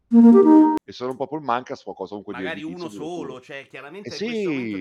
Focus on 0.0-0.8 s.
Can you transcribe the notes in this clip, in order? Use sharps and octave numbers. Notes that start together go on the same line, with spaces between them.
A#3
A#3
G4
D#4